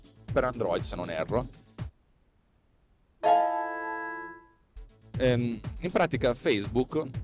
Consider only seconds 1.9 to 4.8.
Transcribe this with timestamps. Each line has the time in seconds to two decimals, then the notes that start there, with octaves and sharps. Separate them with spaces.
3.23 F3 E4 A4 D#5 F5 G#5 A5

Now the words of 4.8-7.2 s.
Ehm, in pratica Facebook